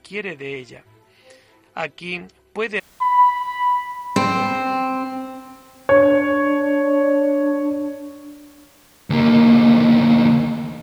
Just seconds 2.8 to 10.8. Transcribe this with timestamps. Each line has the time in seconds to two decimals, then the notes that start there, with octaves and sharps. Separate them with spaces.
3.02 B5
4.16 C4
5.89 D4 C#5
9.10 D2 A#3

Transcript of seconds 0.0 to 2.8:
quiere de ella. Aquí puede